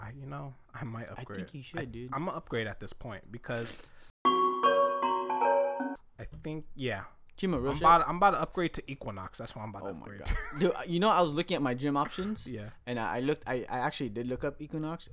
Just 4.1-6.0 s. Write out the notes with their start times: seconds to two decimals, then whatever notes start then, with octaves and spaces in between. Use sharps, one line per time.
4.25 F#4 B5 C#6
4.63 A#4 C#5 B5 C#6
5.02 F#4 A#5 C6
5.30 A5
5.41 A#4 C#5 G#5 A#5
5.80 C#4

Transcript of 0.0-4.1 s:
I you know I might upgrade. I think you should, dude. I'm gonna upgrade at this point because